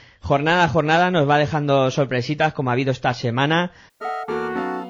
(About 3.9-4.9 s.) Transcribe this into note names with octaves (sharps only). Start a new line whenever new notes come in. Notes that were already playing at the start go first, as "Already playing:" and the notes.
A4 D#5 E5 F#5 F6
E2 A#3 F#4 A4 D6 F6
F#3 B3 C#4 D#4 A4 F5 A5